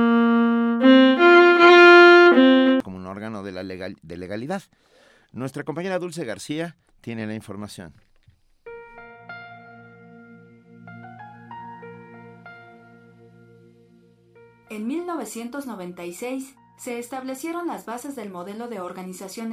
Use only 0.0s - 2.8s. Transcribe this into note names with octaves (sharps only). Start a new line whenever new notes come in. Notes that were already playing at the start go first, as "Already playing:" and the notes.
Already playing: A#3
C4
F4
F4
C4